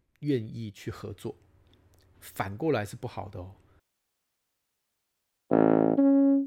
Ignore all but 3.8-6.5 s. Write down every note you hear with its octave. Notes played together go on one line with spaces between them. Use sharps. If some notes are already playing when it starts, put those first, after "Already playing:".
A1
C#4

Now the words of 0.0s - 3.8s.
愿意去合作，反过来是不好的哦，